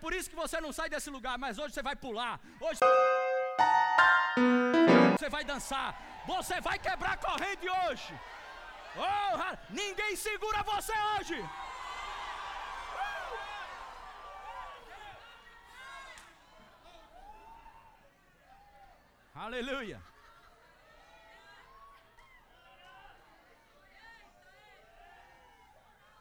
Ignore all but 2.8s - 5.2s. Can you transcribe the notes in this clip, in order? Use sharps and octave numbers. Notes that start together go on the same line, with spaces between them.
C5 F#5 D#6
F#5 A5 A#5
A#5 C6 F6 G6 A6
B3
E4
F3 G3 A#3 B3 C#4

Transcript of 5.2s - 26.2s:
você vai dançar, você vai quebrar corrente hoje. Oh, ninguém segura você hoje. Aleluia.